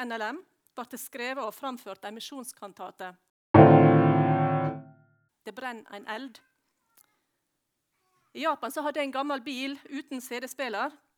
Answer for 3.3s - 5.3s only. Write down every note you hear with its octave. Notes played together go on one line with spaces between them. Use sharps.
A2 D3 D#3 C4 F4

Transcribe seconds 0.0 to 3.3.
NLM ble det skrevet og framført en misjonskantate